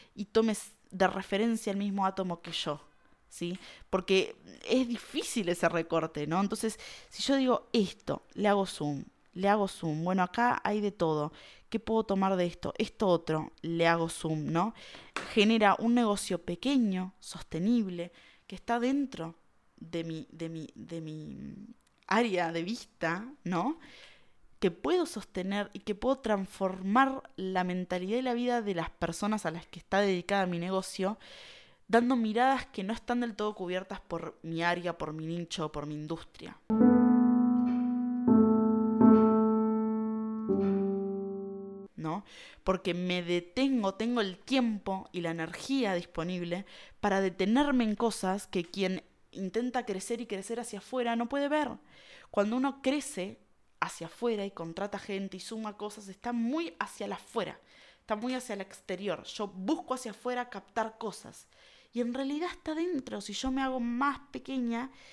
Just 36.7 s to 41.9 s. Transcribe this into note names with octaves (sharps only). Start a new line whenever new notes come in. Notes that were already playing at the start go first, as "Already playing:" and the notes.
Already playing: A3
B3
A3
A3
G3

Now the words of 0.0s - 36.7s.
y tomes de referencia el mismo átomo que yo. ¿Sí? Porque es difícil ese recorte, ¿no? Entonces, si yo digo esto, le hago zoom, le hago zoom. Bueno, acá hay de todo. ¿Qué puedo tomar de esto? Esto otro, le hago zoom, ¿no? Genera un negocio pequeño, sostenible, que está dentro de mi, de mi, de mi área de vista, ¿no? Que puedo sostener y que puedo transformar la mentalidad y la vida de las personas a las que está dedicada mi negocio, dando miradas que no están del todo cubiertas por mi área, por mi nicho, por mi industria.